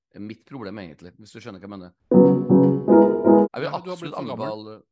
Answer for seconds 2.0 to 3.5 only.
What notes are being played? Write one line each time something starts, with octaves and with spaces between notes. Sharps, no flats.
C#3 F#3 B3
C#3 F#3 B3
G#3 B3 E4 A#4
G#3 B3 E4 A#4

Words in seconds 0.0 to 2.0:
mitt problem, egentlig, hvis du skjønner hva jeg mener.